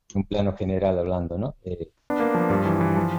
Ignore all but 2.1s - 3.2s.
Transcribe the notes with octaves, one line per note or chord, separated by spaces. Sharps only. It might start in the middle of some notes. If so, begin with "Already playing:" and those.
Already playing: B3 D4
A#3
F3
G2
E3
E3
F3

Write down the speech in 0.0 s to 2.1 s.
un plano general hablando, ¿no? Eh,